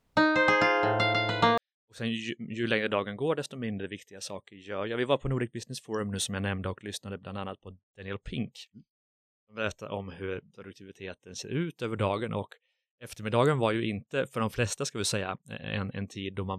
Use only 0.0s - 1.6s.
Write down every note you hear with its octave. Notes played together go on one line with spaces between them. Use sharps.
D#4
C5
G#4
F4
A2
F5
F5
B4
A#3